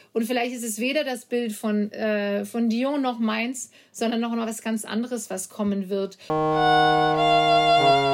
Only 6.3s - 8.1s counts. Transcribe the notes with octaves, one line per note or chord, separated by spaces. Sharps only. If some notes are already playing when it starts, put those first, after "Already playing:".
Already playing: D#3
F#5
F5
C#3